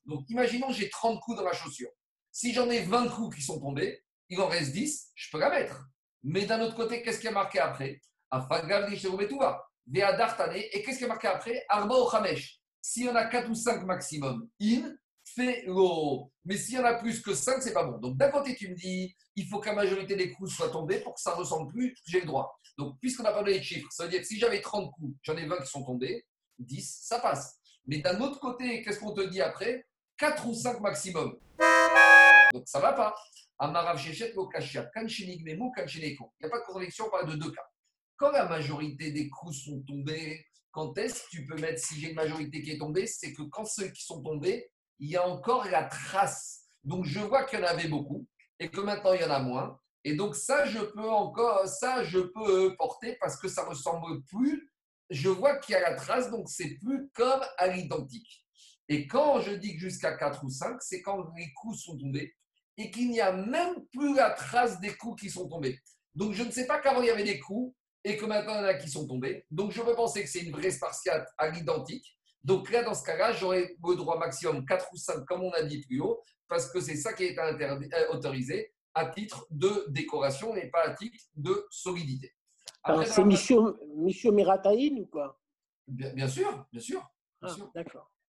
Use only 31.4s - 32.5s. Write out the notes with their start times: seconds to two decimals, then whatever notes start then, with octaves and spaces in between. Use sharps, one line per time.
31.60 E4 C5 D#5
31.95 C#5 G5 G#5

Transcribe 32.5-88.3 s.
Donc ça va pas. Amarav Lokashia, Kanchineko. Il n'y a pas de contradiction, on parle de deux cas. Quand la majorité des coups sont tombés, quand est-ce que tu peux mettre, si j'ai une majorité qui est tombée, c'est que quand ceux qui sont tombés, il y a encore la trace. Donc je vois qu'il y en avait beaucoup et que maintenant il y en a moins. Et donc ça, je peux encore, ça, je peux porter parce que ça ressemble plus. Je vois qu'il y a la trace, donc c'est plus comme à l'identique. Et quand je dis que jusqu'à 4 ou 5, c'est quand les coups sont tombés et qu'il n'y a même plus la trace des coups qui sont tombés. Donc je ne sais pas qu'avant il y avait des coups et que maintenant il y en a qui sont tombés. Donc je peux penser que c'est une vraie spartiate à l'identique. Donc là, dans ce cas-là, j'aurais le droit maximum 4 ou 5, comme on a dit plus haut, parce que c'est ça qui est interdit, euh, autorisé à titre de décoration et pas à titre de solidité. Alors, Après, c'est la- Michio, Michio Merataïn ou quoi? Bien, bien sûr, bien sûr. bien Ah, sûr. D'accord.